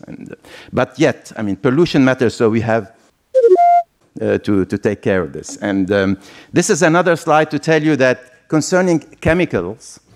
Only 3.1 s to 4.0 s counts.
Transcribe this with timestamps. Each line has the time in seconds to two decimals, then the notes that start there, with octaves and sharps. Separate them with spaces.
3.35 C5
3.42 A#4
3.49 F#4
3.57 F5